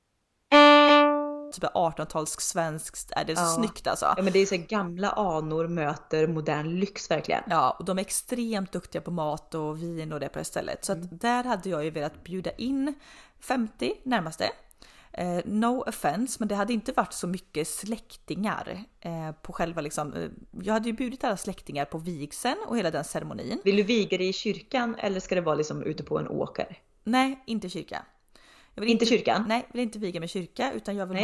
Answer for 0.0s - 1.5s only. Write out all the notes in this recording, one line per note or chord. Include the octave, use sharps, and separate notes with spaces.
D4